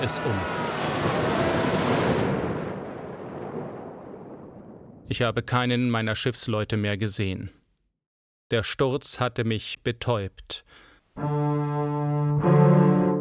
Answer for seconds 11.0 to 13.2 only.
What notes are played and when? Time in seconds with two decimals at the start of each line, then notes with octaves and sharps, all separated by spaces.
11.18 D3
12.40 D3 F3 F#3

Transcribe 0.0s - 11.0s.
es um. Ich habe keinen meiner Schiffsleute mehr gesehen. Der Sturz hatte mich betäubt,